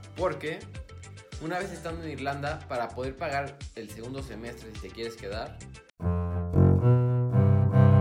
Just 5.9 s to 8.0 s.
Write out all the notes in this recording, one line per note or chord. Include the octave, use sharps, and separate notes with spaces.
F2
F#1
B2
G2 C3
G2 C3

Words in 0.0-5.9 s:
Porque una vez estando en Irlanda, para poder pagar el segundo semestre si te quieres quedar,